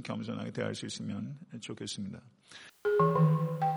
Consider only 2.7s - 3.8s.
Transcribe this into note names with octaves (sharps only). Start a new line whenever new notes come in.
G#4
E3
D#3
G5